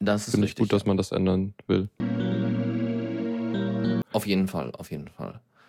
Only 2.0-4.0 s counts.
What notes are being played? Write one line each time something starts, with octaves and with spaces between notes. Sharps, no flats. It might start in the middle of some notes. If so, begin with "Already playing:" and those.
Already playing: A#2 G3 A#3 B3 C#4 E4 A#4 C#5
F#3
G3
G3
F#3 A#3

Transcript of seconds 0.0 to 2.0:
Das ist Finde ich gut, dass man das ändern will.